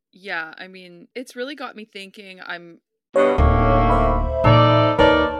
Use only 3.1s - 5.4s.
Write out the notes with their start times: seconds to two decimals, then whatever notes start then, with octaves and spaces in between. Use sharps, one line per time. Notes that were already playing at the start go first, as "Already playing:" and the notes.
3.16 G2 B2 C#5
3.38 D1 D#3 A3 A#3
3.90 C5 E5 B5
4.44 A#2 E3 D#4 A4 D5
4.99 D#2 D#4 A#4 B4 C#5 D5 A5